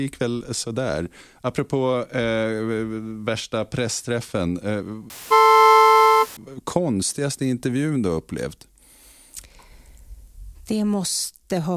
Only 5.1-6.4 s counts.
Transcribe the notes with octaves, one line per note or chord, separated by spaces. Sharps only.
A4 C6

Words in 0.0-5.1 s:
gick väl sådär. Apropå eh, värsta pressträffen. Eh,